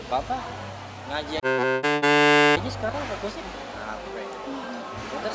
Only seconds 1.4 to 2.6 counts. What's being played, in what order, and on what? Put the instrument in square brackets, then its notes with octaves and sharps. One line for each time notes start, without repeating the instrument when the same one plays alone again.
[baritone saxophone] C3
B2
C3
D3
D3